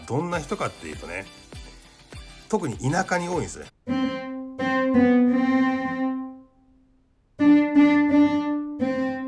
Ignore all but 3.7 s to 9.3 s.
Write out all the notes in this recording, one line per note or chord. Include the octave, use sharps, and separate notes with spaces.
C4
C4
B3
C4
D4
D4
D4
C4